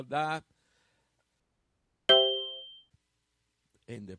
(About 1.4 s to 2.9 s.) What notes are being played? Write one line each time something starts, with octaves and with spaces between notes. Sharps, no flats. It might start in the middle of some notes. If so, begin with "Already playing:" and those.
G4 C5 E5 G7